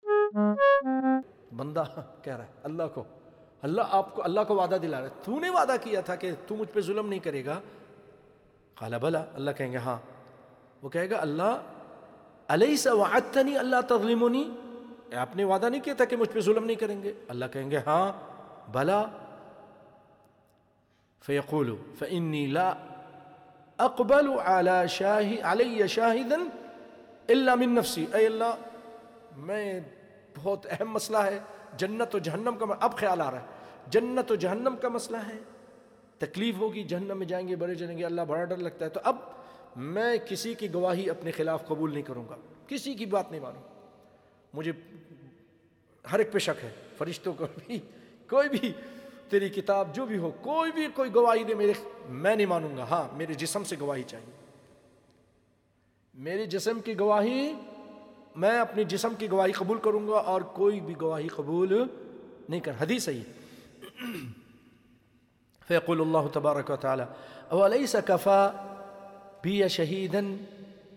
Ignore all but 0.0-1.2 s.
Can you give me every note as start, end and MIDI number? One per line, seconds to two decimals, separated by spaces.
0.06 0.24 68
0.34 0.51 56
0.57 0.76 73
0.84 1.02 60
1.02 1.16 60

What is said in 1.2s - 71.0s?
بندہ کہہ رہا ہے، اللہ کو۔ اللہ آپ کو اللہ کو وعدہ دلا رہا ہے۔ تو نے وعدہ کیا تھا کہ تو مجھ پہ ظلم نہیں کرے گا؟ خالا بلا۔ اللہ کہیں گے ہاں۔ وہ کہے گا، اللہ علیہ سا وعدتنی اللہ تظلمونی؟ آپ نے وعدہ نہیں کیا تھا کہ مجھ پہ ظلم نہیں کریں گے؟ اللہ کہیں گے ہاں۔ بلا۔ فیقول فنی لا اقبل على شاہی علیہ شاہدن اللہ من نفسی۔ اے اللہ، میں بہت اہم مسئلہ ہے۔ جنت و جہنم کا اب خیال آ رہا ہے۔ جنت و جہنم کا مسئلہ ہے۔ تکلیف ہوگی، جہنم میں جائیں گے، بڑے جائیں گے، اللہ بڑا ڈر لگتا ہے۔ تو اب میں کسی کی گواہی اپنے خلاف قبول نہیں کروں گا۔ کسی کی بات نہیں مانوں۔ مجھے ہر ایک پہ شک ہے۔ فرشتوں کو بھی، کوئی بھی تیری کتاب، جو بھی ہو، کوئی بھی کوئی گواہی دے میرے میں نہیں مانوں گا۔ ہاں میرے جسم سے گواہی چاہیے۔ میرے جسم کی گواہی میں اپنی جسم کی گواہی قبول کروں گا اور کوئی بھی گواہی قبول نہیں کر حدیث ہے۔ فیقول اللہ تبارک و تعالی، اولیس کفا بھی شہیدن